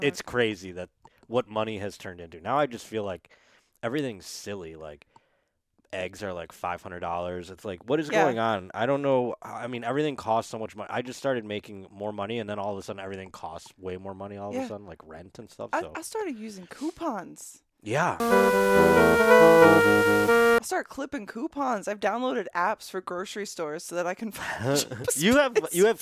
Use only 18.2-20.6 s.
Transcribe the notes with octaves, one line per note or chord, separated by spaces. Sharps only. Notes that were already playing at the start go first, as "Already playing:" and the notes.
Already playing: A#3
G3 B4
G3
E2
A3 A#4
A3
B4
E3
G#2 A#4
G#2
G#2
A#3 A#4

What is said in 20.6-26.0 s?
I start clipping coupons. I've downloaded apps for grocery stores so that I can find You have you have